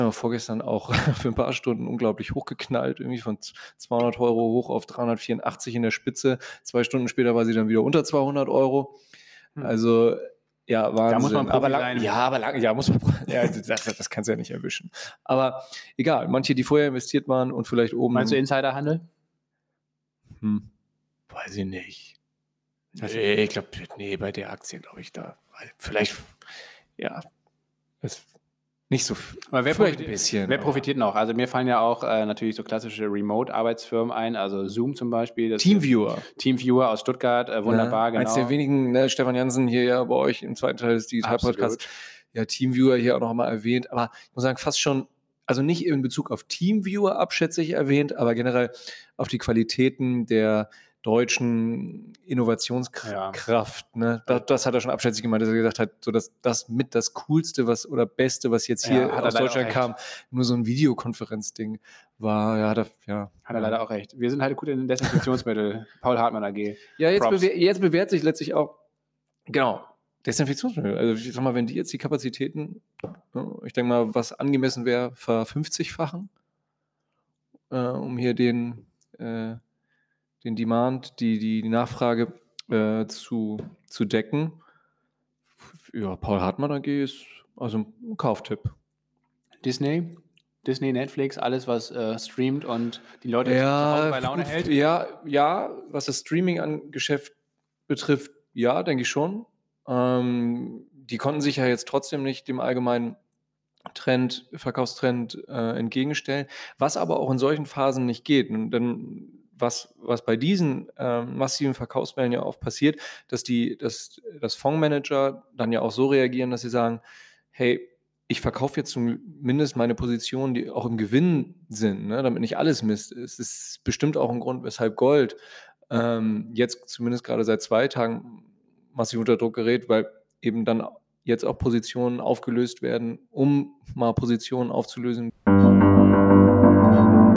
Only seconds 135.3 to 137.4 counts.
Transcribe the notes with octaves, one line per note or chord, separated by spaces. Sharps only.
G2
G1
G2
G1
G2
G2
G2
G1
A2
A2
A2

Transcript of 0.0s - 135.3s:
oder vorgestern auch für ein paar Stunden unglaublich hochgeknallt, irgendwie von 200 Euro hoch auf 384 in der Spitze. Zwei Stunden später war sie dann wieder unter 200 Euro. Hm. Also ja, Wahnsinn. Da muss man aber lang, Ja, aber lang, ja, muss man, ja, das, das kannst du ja nicht erwischen. Aber egal, manche, die vorher investiert waren und vielleicht oben. Meinst du Insiderhandel? Hm, weiß ich nicht. Nee, ich glaube, nee, bei der Aktie glaube ich da. Vielleicht, ja, es Nicht so Aber wer profitiert, ein bisschen. wer profitiert noch? Also mir fallen ja auch äh, natürlich so klassische Remote-Arbeitsfirmen ein, also Zoom zum Beispiel. Teamviewer. Teamviewer aus Stuttgart, äh, wunderbar, ne? genau. Eins der wenigen, ne, Stefan Jansen hier ja bei euch im zweiten Teil des Digital-Podcasts, ja, Teamviewer hier auch noch mal erwähnt, aber ich muss sagen, fast schon, also nicht in Bezug auf Teamviewer abschätzig erwähnt, aber generell auf die Qualitäten der deutschen Innovationskraft. Ne? Das, das hat er schon abschätzig gemeint, dass er gesagt hat, so dass das mit das Coolste, was oder Beste, was jetzt hier Ja, aus Deutschland kam, nur so ein Videokonferenzding war. Ja, da, ja. Hat er leider auch recht. Wir sind halt gut in Desinfektionsmittel. Paul Hartmann AG. Ja, jetzt, bewehr, jetzt bewährt sich letztlich auch, genau, Desinfektionsmittel. Also ich sag mal, wenn die jetzt die Kapazitäten, ja, ich denke mal, was angemessen wäre, ver-50-fachen, äh, um hier den, äh, den Demand, die, die, Nachfrage äh, zu, zu decken. Ja, Paul Hartmann AG ist also ein Kauftipp. Disney, Disney, Netflix, alles, was äh, streamt und die Leute Hause bei Laune hält. Ja, ja, was das Streaming-Geschäft betrifft, ja, denke ich schon. Ähm, die konnten sich ja jetzt trotzdem nicht dem allgemeinen Trend, Verkaufstrend äh, entgegenstellen, was aber auch in solchen Phasen nicht geht. Und dann, was, was bei diesen ähm, massiven Verkaufswellen ja auch passiert, dass die, dass, dass Fondsmanager dann ja auch so reagieren, dass sie sagen, hey, ich verkaufe jetzt zumindest meine Positionen, die auch im Gewinn sind, ne, damit nicht alles Mist ist. Es ist bestimmt auch ein Grund, weshalb Gold ähm, jetzt zumindest gerade seit zwei Tagen massiv unter Druck gerät, weil eben dann jetzt auch Positionen aufgelöst werden, um mal Positionen aufzulösen,